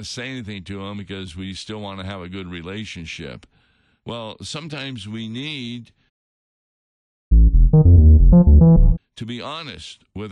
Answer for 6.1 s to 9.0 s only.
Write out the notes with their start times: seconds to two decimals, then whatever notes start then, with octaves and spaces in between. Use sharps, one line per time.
7.31 A1
7.53 E1
7.73 D#3
7.85 F2
7.97 D#2
8.19 F1
8.32 F3
8.47 D2
8.61 E3
8.76 D1